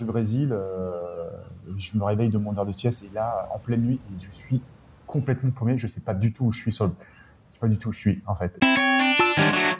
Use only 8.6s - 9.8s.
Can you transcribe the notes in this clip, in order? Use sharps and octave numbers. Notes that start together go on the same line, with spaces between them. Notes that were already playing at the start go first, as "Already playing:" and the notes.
C4 E4
C4 C#5 G5
D4
F4 A5 E6
G#2 D#3 G3 C#4 D4
F#3 A3 D4 F#4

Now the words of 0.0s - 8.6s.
Brésil. je me réveille de mon heure de sieste et là, en pleine nuit, je suis complètement paumé. Je sais pas du tout où je suis sur le... Je sais pas du tout où je suis, en fait.